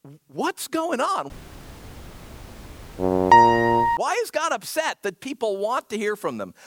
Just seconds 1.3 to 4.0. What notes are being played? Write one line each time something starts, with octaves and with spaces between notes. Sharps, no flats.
F#2
A#2 A#5